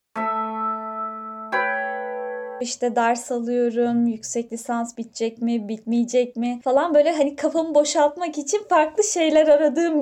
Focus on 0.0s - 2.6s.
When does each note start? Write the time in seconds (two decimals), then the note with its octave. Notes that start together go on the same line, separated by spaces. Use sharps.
0.15 A3 E5
1.52 B4 C#5 G5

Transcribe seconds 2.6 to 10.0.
işte ders alıyorum. Yüksek lisans bitecek mi, bitmeyecek mi falan böyle hani kafamı boşaltmak için farklı şeyler aradığım